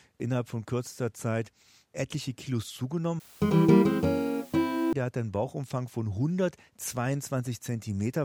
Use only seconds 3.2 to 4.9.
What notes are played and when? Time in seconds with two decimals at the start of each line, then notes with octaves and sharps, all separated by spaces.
3.42 G#3
3.51 E3 G3
3.68 G3 A#3
3.85 G#3 C4
4.03 A#3 C#4
4.54 C4 E4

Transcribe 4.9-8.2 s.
Der hat einen Bauchumfang von 122 Zentimeter,